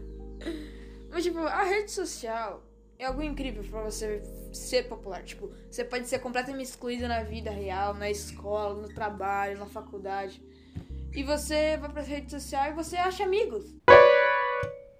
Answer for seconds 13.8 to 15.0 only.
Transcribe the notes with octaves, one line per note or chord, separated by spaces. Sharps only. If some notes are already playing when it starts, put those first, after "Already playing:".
B4 C#5 D5